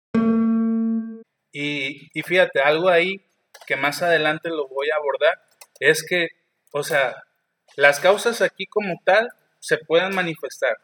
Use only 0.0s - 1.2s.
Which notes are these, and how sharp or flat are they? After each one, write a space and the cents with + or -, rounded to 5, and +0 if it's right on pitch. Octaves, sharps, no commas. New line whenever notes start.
A3 +45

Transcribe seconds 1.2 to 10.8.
y, y fíjate, algo ahí que más adelante lo voy a abordar es que, o sea, las causas aquí como tal se pueden manifestar.